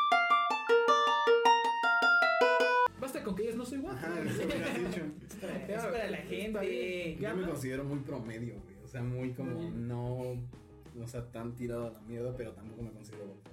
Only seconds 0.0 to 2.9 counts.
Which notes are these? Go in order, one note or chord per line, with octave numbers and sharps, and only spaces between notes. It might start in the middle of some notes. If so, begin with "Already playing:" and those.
Already playing: D6
F5
D6
A5
A#4
D5
A#5
A#4
A#5
A#5
F5
F5
E5
B4
B4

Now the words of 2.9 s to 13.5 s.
Basta con que ellos no soy guapo. Ajá, eso hubieras dicho. Es para, es para la gente. Yo me considero muy promedio, güey. O sea, muy como no, o sea, tan tirado a la mierda, pero tampoco me considero guapo.